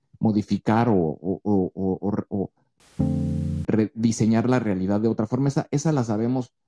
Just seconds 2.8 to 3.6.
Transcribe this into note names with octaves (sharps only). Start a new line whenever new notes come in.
F2 D3 A3 C4